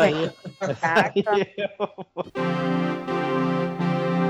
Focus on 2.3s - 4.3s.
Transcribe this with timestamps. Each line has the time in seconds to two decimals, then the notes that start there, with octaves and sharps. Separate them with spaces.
2.35 D3 F3 C4 G4
3.07 D3 F3 C4 G4
3.79 D3 F3 C4 G4